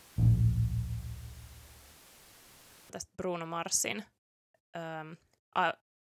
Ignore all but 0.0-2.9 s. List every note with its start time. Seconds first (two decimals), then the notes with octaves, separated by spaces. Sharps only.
0.18 D1 A#1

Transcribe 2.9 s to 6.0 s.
tästä Bruno Marsin um, uh,